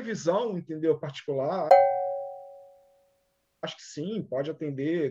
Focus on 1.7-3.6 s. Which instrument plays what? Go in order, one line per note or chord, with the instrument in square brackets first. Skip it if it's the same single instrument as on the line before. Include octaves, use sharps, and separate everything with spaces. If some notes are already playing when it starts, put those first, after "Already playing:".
[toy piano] C#5 F#5 G5